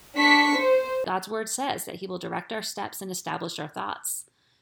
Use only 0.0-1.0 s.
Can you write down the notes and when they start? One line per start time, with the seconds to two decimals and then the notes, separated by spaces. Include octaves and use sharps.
0.17 D4 C#6 B6
0.57 C5